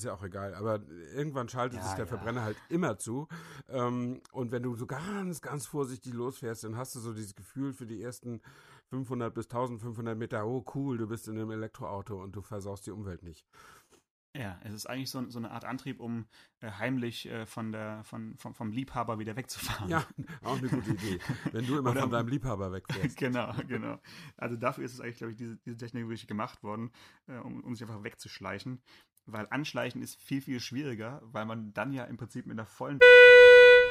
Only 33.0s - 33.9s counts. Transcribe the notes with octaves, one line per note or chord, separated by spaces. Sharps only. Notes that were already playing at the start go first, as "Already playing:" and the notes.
B4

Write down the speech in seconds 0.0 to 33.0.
ja auch egal. Aber irgendwann schaltet ja, sich der ja. Verbrenner halt immer zu. Ähm, und wenn du so ganz, ganz vorsichtig losfährst, dann hast du so dieses Gefühl für die ersten 500 bis 1500 Meter, oh cool, du bist in einem Elektroauto und du versaust die Umwelt nicht. Ja, es ist eigentlich so, so eine Art Antrieb, um äh, heimlich äh, von der, von, vom, vom Liebhaber wieder wegzufahren. Ja, auch eine gute Idee. Wenn du immer Oder, von deinem Liebhaber wegfährst. genau, genau. Also dafür ist es eigentlich, glaube ich, diese, diese Technik wirklich gemacht worden, äh, um, um sich einfach wegzuschleichen weil Anschleichen ist viel, viel schwieriger, weil man dann ja im Prinzip mit einer vollen